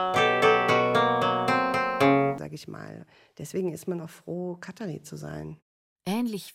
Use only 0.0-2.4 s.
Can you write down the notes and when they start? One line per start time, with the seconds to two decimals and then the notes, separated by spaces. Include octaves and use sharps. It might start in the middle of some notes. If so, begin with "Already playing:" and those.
Already playing: F#3
0.14 B2 G4 A4
0.42 F#3 G4 A4
0.68 B2 F#4
0.95 A#3
1.21 F#3
1.48 C4
1.74 C4
2.00 C#3